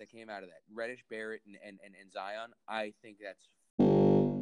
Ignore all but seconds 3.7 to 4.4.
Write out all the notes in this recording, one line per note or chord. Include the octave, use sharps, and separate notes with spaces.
G1